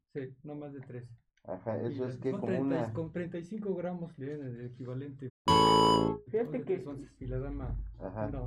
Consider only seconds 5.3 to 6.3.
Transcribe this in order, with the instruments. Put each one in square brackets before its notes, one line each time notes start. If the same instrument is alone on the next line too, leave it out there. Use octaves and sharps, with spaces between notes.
[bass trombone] A1 [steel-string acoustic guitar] G#4 A4 C#5 [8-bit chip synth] B5